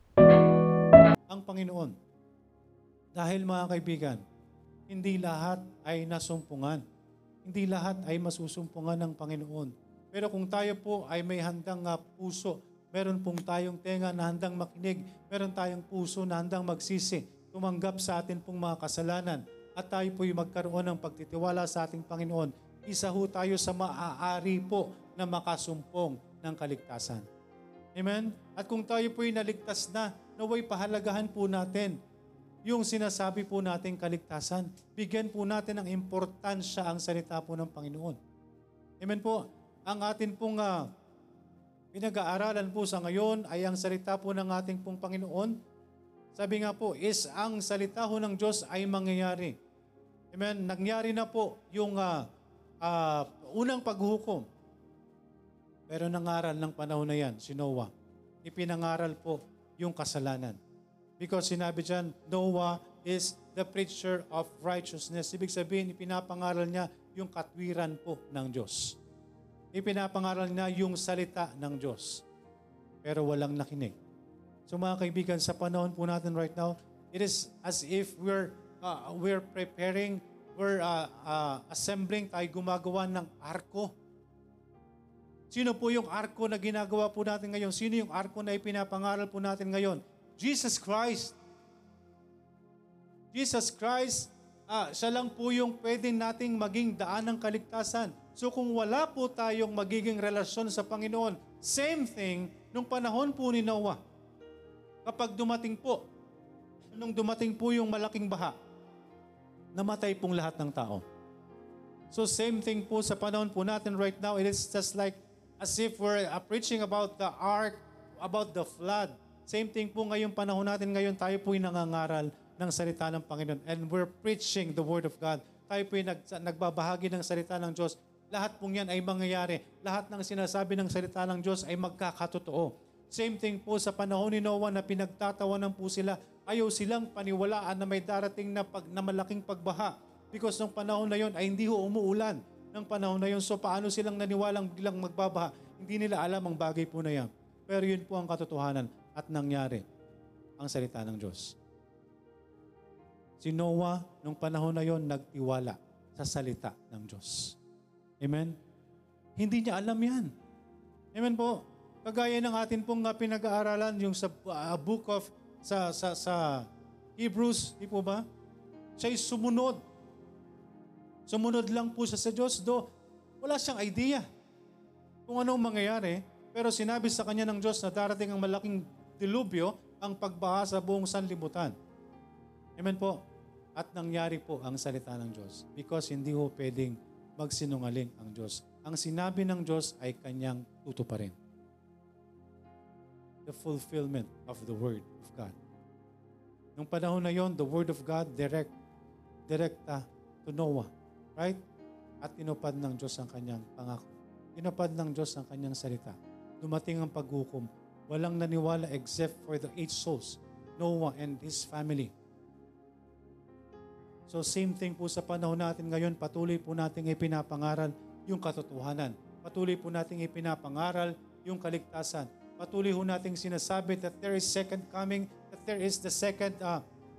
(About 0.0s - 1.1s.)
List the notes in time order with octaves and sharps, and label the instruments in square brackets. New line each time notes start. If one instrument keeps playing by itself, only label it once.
[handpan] E3 G#3 B3 F#4 [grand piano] D5
[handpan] E3 A3 C#4 [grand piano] E5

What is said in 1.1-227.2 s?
ang Panginoon. Dahil mga kaibigan, hindi lahat ay nasumpungan. Hindi lahat ay masusumpungan ng Panginoon. Pero kung tayo po ay may handang uh, puso, meron pong tayong tenga na handang makinig, meron tayong puso na handang magsisi, tumanggap sa atin pong mga kasalanan, at tayo po'y magkaroon ng pagtitiwala sa ating Panginoon, isa ho tayo sa maaari po na makasumpong ng kaligtasan. Amen? At kung tayo po'y naligtas na, naway pahalagahan po natin yung sinasabi po nating kaligtasan. Bigyan po natin ng importansya ang salita po ng Panginoon. Amen po. Ang atin pong uh, pinag-aaralan po sa ngayon ay ang salita po ng ating pong Panginoon. Sabi nga po, is ang salita ho ng Diyos ay mangyayari. Amen? Nangyari na po yung uh, uh, unang paghukom. Pero nangaral ng panahon na yan, si Noah. Ipinangaral po yung kasalanan. Because sinabi dyan, Noah is the preacher of righteousness. Ibig sabihin, ipinapangaral niya yung katwiran po ng Diyos. Ipinapangaral niya yung salita ng Diyos. Pero walang nakinig. So mga kaibigan, sa panahon po natin right now, it is as if we're, uh, we're preparing we're uh, uh, assembling tayo gumagawa ng arko. Sino po yung arko na ginagawa po natin ngayon? Sino yung arko na ipinapangaral po natin ngayon? Jesus Christ. Jesus Christ, ah, siya lang po yung pwede nating maging daan ng kaligtasan. So kung wala po tayong magiging relasyon sa Panginoon, same thing nung panahon po ni Noah. Kapag dumating po, nung dumating po yung malaking baha, namatay pong lahat ng tao. So same thing po sa panahon po natin right now, it is just like as if we're uh, preaching about the ark, about the flood. Same thing po ngayong panahon natin ngayon, tayo po'y nangangaral ng salita ng Panginoon and we're preaching the Word of God. Tayo po'y nag, nagbabahagi ng salita ng Diyos. Lahat pong yan ay mangyayari. Lahat ng sinasabi ng salita ng Diyos ay magkakatotoo. Same thing po sa panahon ni Noah na pinagtatawanan po sila. Ayaw silang paniwalaan na may darating na, pag, na malaking pagbaha. Because nung panahon na yon ay hindi ho umuulan ng panahon na yon. So paano silang naniwalang bilang magbabaha? Hindi nila alam ang bagay po na yan. Pero yun po ang katotohanan at nangyari ang salita ng Diyos. Si Noah, nung panahon na yon, nagtiwala sa salita ng Diyos. Amen? Hindi niya alam yan. Amen po. Kagaya ng atin pong pinag-aaralan yung sa uh, book of sa sa sa Hebrews, di po ba? Siya'y sumunod. Sumunod lang po siya sa Diyos, do wala siyang idea kung anong mangyayari. Pero sinabi sa kanya ng Diyos na darating ang malaking dilubyo, ang pagbaha sa buong sanlibutan. Amen po. At nangyari po ang salita ng Diyos because hindi ho pwedeng magsinungaling ang Diyos. Ang sinabi ng Diyos ay kanyang tutuparin. The fulfillment of the Word of God. Nung panahon na yon, the Word of God direct, direkta to Noah. Right? At tinupad ng Diyos ang kanyang pangako. Tinupad ng Diyos ang kanyang salita. Dumating ang paghukom. Walang naniwala except for the eight souls, Noah and his family. So same thing po sa panahon natin ngayon, patuloy po nating ipinapangaral yung katotohanan. Patuloy po nating ipinapangaral yung kaligtasan. Patuloy po nating sinasabi that there is second coming, that there is the second uh,